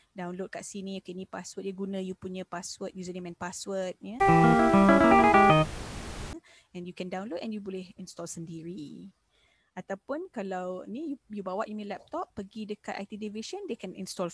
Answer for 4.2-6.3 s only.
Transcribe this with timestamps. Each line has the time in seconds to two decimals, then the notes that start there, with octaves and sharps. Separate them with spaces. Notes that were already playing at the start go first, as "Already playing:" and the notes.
Already playing: G4
4.29 E3
4.44 A#3
4.59 E4
4.74 G3
4.89 C#4 E4
5.01 A#3 E4
5.11 G4
5.19 E4 G#4
5.34 G#3 G4
5.49 D#3 D#5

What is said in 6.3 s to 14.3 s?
Yeah? and you can download and you boleh install sendiri. Ataupun kalau ni you, you bawa ini laptop pergi dekat IT division they can install